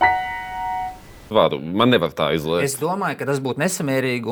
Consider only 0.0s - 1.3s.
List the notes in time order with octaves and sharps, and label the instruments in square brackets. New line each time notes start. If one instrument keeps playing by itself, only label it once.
[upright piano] F#5 A#5 B6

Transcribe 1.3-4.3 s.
varu, man nevar tā izlēmt. Es domāju, ka tas būtu nesamērīgi